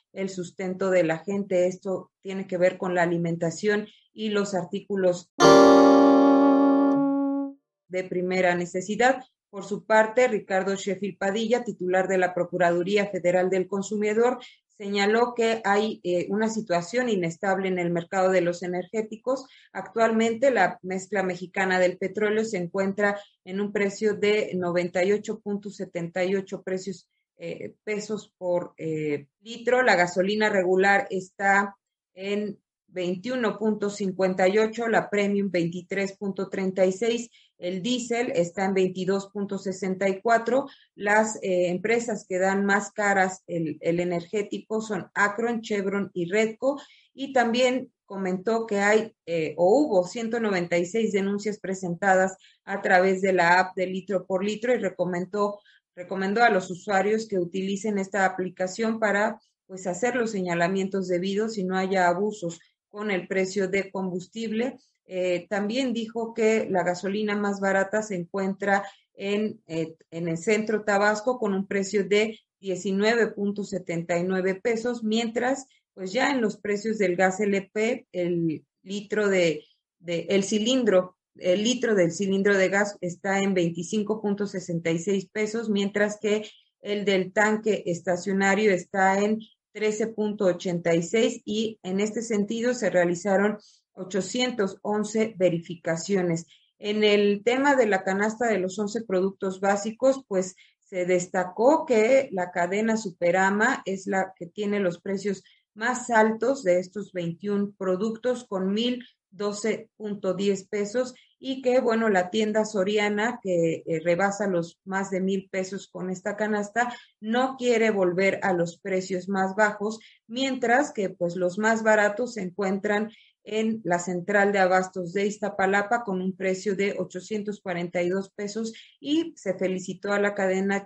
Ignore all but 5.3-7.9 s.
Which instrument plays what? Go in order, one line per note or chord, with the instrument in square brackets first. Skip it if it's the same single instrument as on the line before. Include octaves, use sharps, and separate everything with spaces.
[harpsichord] G3 A#3 F4 [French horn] C#4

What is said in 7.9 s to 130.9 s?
de primera necesidad. Por su parte, Ricardo Sheffield Padilla, titular de la Procuraduría Federal del Consumidor, señaló que hay eh, una situación inestable en el mercado de los energéticos. Actualmente la mezcla mexicana del petróleo se encuentra en un precio de 98.78 precios eh, pesos por eh, litro. La gasolina regular está en 21.58, la premium 23.36, el diésel está en 22.64. Las eh, empresas que dan más caras el, energético son Acron, Chevron y Redco. Y también comentó que hay eh, o hubo 196 denuncias presentadas a través de la app de litro por litro y recomendó, recomendó a los usuarios que utilicen esta aplicación para pues hacer los señalamientos debidos y no haya abusos con el precio de combustible. Eh, también dijo que la gasolina más barata se encuentra en, eh, en el centro Tabasco con un precio de 19.79 pesos, mientras pues ya en los precios del gas LP, el litro de, de el cilindro, el litro del cilindro de gas está en 25.66 pesos, mientras que el del tanque estacionario está en 13.86 y en este sentido se realizaron 811 verificaciones. En el tema de la canasta de los 11 productos básicos, pues se destacó que la cadena Superama es la que tiene los precios más altos de estos 21 productos con 1.012.10 pesos y que, bueno, la tienda Soriana, que eh, rebasa los más de mil pesos con esta canasta, no quiere volver a los precios más bajos, mientras que, pues, los más baratos se encuentran en la central de abastos de Iztapalapa con un precio de 842 pesos y se felicitó a la cadena